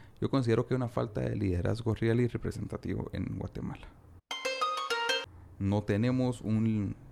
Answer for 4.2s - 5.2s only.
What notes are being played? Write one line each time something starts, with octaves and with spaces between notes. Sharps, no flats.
C6
C5
D#6
C#6
A#4
C5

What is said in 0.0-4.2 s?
yo considero que hay una falta de liderazgo real y representativo en Guatemala.